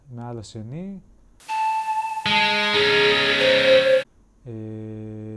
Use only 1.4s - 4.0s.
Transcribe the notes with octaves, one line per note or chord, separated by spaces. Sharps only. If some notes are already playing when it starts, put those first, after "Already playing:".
A5
G#3 A5
C#4 D#4 G#4
C5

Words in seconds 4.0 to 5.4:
אה,